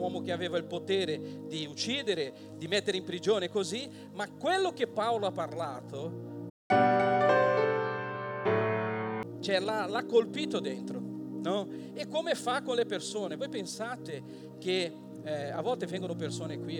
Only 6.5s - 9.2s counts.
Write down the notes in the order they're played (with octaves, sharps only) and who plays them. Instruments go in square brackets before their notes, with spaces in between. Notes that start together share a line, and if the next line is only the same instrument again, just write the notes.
[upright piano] B2 G3 D4 F#5
F#5
D5
C5
A4
A2 F#3 A3